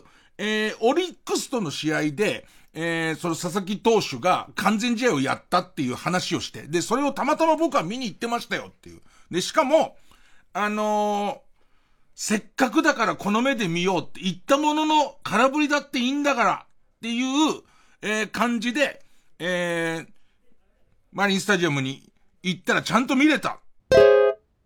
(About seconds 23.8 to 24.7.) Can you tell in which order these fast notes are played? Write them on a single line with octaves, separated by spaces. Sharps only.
C5 E5 G#4 C#5